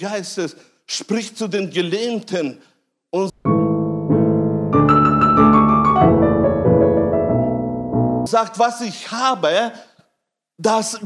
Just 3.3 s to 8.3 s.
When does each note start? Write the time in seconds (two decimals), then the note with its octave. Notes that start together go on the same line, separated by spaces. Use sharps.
3.45 G#1 G#2 E3 A3 C#6
4.09 G#1 G#2 E3 A3
4.73 D2 D3 A3 D4 D6
4.89 E6
5.05 E6
5.21 E6
5.37 D2 D3 A3 D4 D6
5.53 C#6
5.69 D6
5.85 C#6
5.96 F#5
6.01 F#1 E2 C#3 E3 A3 E5
6.22 D5
6.44 C#5
6.65 F#1 E2 C#3 E3 A3 B4
6.81 C#5
6.97 D5
7.13 E5
7.29 B1 B2 A3 E5
7.93 B1 B2 A3